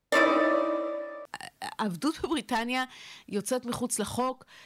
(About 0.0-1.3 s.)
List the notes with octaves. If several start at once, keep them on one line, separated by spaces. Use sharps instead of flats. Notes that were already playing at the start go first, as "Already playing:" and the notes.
D#4 E4 C#5 D5